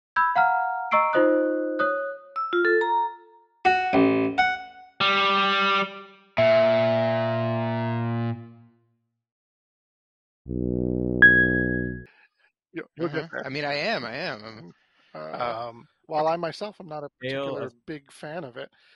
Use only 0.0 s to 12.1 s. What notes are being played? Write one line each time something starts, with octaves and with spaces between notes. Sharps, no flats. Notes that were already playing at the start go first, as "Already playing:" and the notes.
B5 E6 G6 G#6
F5 F#5 A#5 F6
D#5 A#5 C#6 E6 C7 D7
D#4 F4 C5 D#5 D#6 F#6
C#5 D#6 F#6
E6
F4
A4
A#5
F#4
A1
F#5
G3
A#2 E5
B1
G#6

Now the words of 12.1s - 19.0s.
You'll, you'll Uh-huh. get there. I mean, I am. I am. I'm, uh, Um, while I myself am not a particular of- big fan of it,